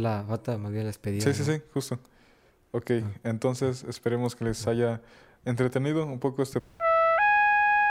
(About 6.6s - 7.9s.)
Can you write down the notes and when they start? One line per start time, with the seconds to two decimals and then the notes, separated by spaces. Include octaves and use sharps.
6.82 E5
7.18 G#5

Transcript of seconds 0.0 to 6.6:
la, falta más bien la despedida. Sí, sí, ¿no? sí, justo. Ok, Ah. entonces esperemos que les haya entretenido un poco este